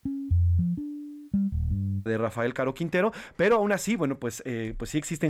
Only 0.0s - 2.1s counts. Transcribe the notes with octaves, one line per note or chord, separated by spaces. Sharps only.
C#4
F2
F3
D4
G3
D#1
G2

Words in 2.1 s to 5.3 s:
de Rafael Caro Quintero, pero aún así, bueno, pues, eh, pues sí existen